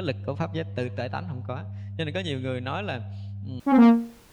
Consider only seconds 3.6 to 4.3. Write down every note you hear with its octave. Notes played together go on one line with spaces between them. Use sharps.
C#4
C4
A#3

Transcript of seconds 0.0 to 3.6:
lực của pháp giới tự tệ tánh không có. Cho nên có nhiều người nói là ừ,